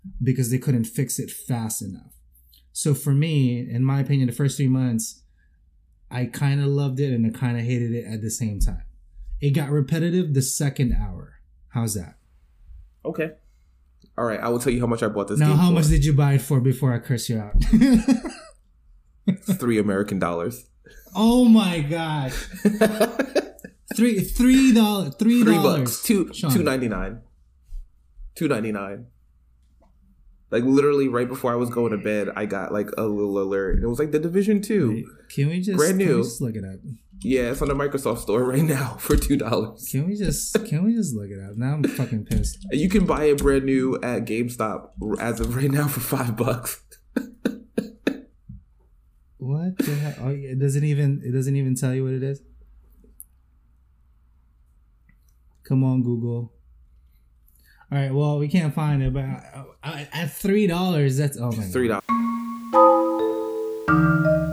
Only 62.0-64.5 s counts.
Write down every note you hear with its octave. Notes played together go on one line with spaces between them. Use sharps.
A#3 C#6
E4 C5 G#5 A5 B5 D#6
A4
D2 D3 E3 D#4 D6 F6
D#5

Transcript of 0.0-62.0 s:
because they couldn't fix it fast enough. So for me, in my opinion, the first three months, I kind of loved it and I kind of hated it at the same time. It got repetitive the second hour. How's that? Okay. All right. I will tell you how much I bought this now, how for. much did you buy it for before I curse you out? Three American dollars. oh my god! Three three dollars three dollars bucks. Two Sean. two ninety nine. Two ninety nine. Like literally right before I was going to bed, I got like a little alert. and It was like the Division Two. Can we just Brand new. just look it up? Yeah, it's on the Microsoft Store right now for two dollars. Can we just can we just look it up? Now I'm fucking pissed. You can buy it brand new at GameStop as of right now for five bucks. What the hell? Oh, it doesn't even it doesn't even tell you what it is. Come on, Google. All right, well we can't find it, but at three dollars, that's oh my Three God.